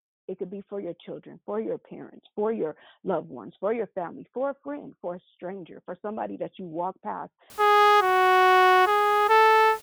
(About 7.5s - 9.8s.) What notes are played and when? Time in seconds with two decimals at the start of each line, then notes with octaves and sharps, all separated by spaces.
7.60 G#4
8.02 F#4
8.87 G#4
9.29 A4